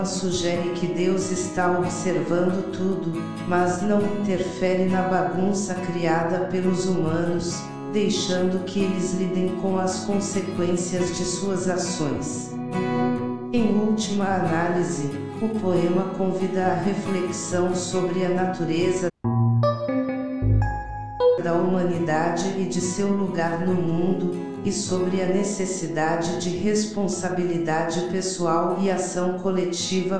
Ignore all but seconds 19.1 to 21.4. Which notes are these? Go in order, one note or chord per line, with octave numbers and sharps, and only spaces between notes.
A#2
D5
C4
C4
G#1
G#5
B4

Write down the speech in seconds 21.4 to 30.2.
da humanidade e de seu lugar no mundo, e sobre a necessidade de responsabilidade pessoal e ação coletiva